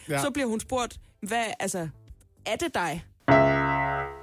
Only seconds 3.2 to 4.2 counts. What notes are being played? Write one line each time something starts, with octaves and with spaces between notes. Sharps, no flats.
C#2 E5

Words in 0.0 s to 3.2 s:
Ja. Så bliver hun spurgt, hvad, altså, er det dig?